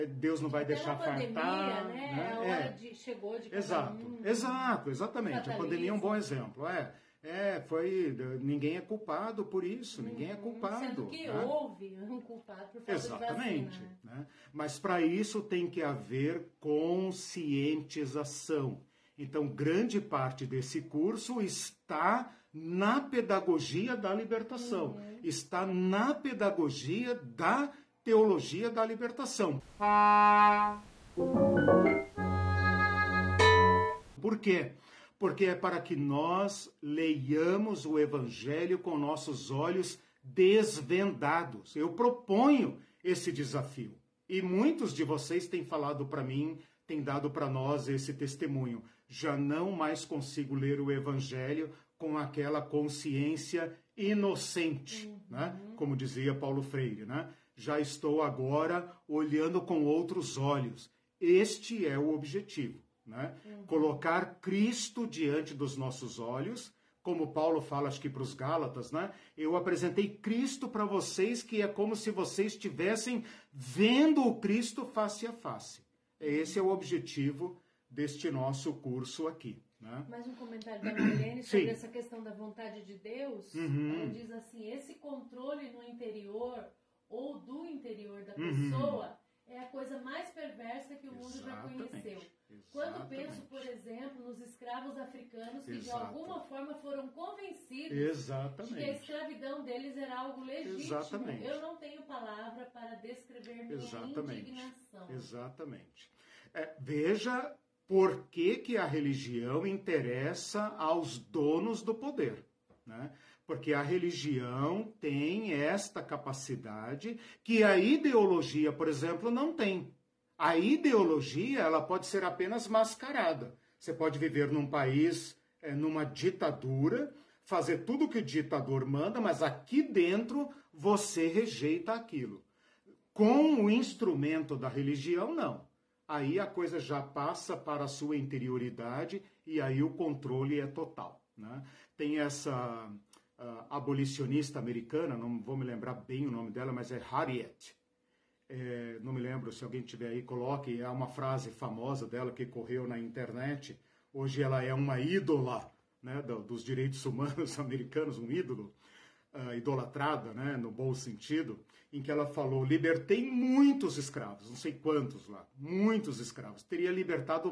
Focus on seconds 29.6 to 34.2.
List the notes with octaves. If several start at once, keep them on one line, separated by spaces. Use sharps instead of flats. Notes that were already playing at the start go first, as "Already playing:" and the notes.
G#3
F3 C4
A#1 G#2 C#4 D5 D6
G1 C4 F#6
F#3 A#3 E4 F#4 C#5
D#4 G4 E5 C7
F#2 G#4
A4 D#5 B5